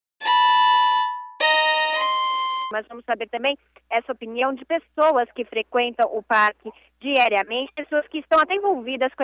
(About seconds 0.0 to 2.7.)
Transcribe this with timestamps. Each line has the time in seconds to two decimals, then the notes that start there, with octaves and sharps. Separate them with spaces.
0.22 A5 B5
1.40 D#5 A#5
1.98 C6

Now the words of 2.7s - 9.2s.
Mas vamos saber também essa opinião de pessoas que frequentam o parque diariamente, pessoas que estão até envolvidas com